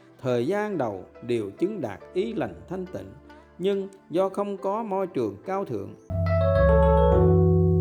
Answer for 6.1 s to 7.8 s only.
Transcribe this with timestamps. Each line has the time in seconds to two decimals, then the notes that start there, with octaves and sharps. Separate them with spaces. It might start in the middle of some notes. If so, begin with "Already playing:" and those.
Already playing: F#2 E3 E5
6.26 E5
6.41 C#5
6.54 C#2 C#3 E3 C#5
6.69 A4
6.83 A4
6.97 B4
7.12 F#2 E3 F#4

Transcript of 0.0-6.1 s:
thời gian đầu đều chứng đạt ý lành thanh tịnh nhưng do không có môi trường cao thượng